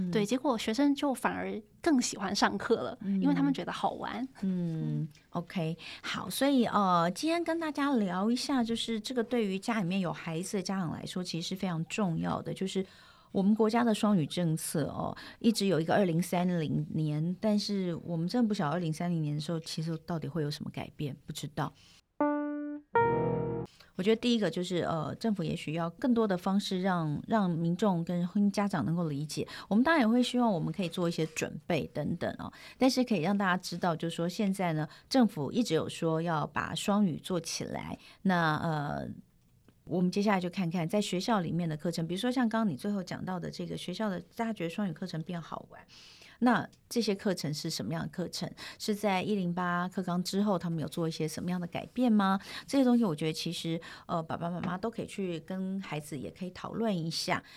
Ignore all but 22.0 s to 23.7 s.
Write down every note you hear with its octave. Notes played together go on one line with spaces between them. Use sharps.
D4
C#2 B2 E3 A#4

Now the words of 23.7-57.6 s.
我觉得第一个就是呃，政府也许要更多的方式让让民众跟婚姻家长能够理解。我们当然也会希望我们可以做一些准备等等哦，但是可以让大家知道，就是说现在呢，政府一直有说要把双语做起来。那呃。我们接下来就看看在学校里面的课程，比如说像刚刚你最后讲到的这个学校的大家觉得双语课程变好玩。那这些课程是什么样的课程？是在一零八课纲之后，他们有做一些什么样的改变吗？这些东西，我觉得其实呃，爸爸妈妈都可以去跟孩子也可以讨论一下。